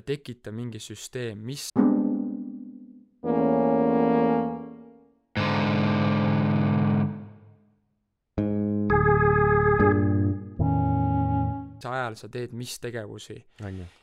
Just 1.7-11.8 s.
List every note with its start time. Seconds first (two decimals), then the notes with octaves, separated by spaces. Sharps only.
1.76 G3 G#3 B3 C4 D4
3.26 E2 A3 A#3 C#4
5.37 G#2 D3
8.38 G#2
8.90 D1 G#4
9.79 G2 A#2
10.59 E2 A2 D#3 C#4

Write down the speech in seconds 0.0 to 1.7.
tekita mingi süsteem, mis